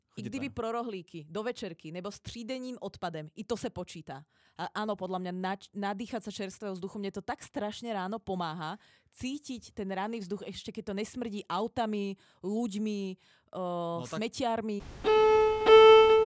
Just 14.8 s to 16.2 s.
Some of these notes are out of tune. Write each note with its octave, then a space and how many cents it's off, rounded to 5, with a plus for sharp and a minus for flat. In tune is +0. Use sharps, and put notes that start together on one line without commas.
A4 -25
A4 +0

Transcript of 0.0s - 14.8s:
i kdyby ven. pro rohlíky, do večerky, nebo s třídenním odpadem, i to se počítá. A áno, podľa mňa nač- nadýchať sa čerstvého vzduchu, mne to tak strašne ráno pomáha, cítiť ten ranný vzduch, ešte keď to nesmrdí autami, ľuďmi, uh, No tak- smetiarmi.